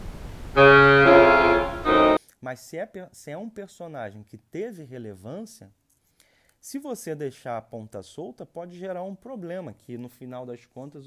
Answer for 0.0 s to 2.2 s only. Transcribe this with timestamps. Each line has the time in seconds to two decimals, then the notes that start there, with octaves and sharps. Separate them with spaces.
0.57 C#3
1.06 F2 C#3 C#4 E4 F4
1.85 F#2 A2 C4 D#4